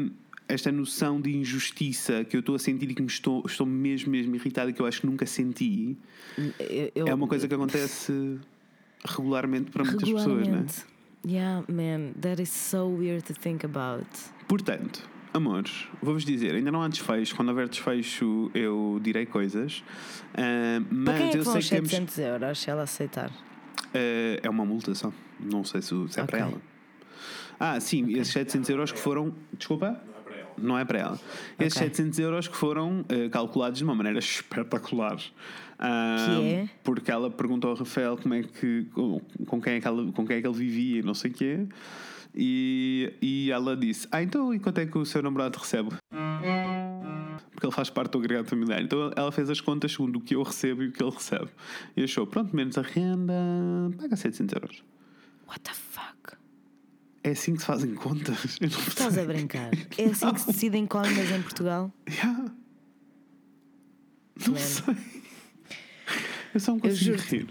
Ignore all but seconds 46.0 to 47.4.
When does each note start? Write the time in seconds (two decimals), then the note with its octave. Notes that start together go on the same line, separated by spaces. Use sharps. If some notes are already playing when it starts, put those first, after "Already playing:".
46.12 D#3
46.42 F#3
47.01 D#3